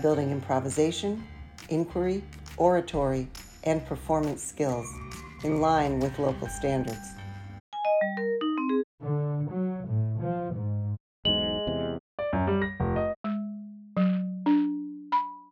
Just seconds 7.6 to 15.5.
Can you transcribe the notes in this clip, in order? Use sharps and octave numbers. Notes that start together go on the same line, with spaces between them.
G#5
D#5
G3
A#4
D#4
C4
G#4
D3
F#3
A2
F3
G#2
E1 B1 G#2 G#3 F#7
E2 C3
D5
F#2
G3
A#6
F1
D#5
G#3
F#3
D4
B5